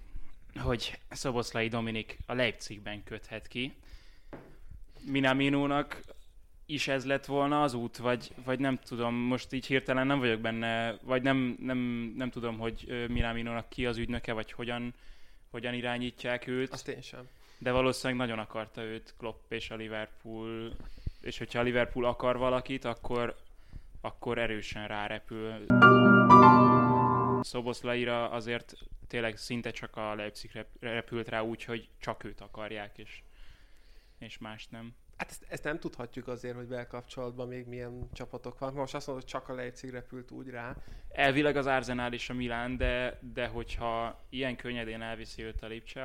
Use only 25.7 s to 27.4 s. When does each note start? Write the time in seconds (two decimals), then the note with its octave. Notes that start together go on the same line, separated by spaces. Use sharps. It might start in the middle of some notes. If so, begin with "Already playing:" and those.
Already playing: B2 G3 F6
25.81 B2 D6 F6
26.05 G3
26.30 B2 B5 D6
26.42 A5 C6